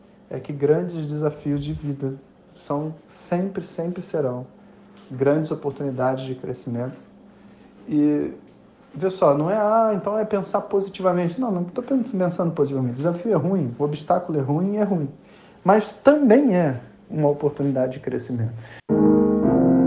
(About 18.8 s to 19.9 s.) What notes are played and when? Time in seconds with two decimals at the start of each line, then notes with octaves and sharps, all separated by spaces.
18.89 D#2 D#3 G#3 A#4
19.43 C2 C3 F3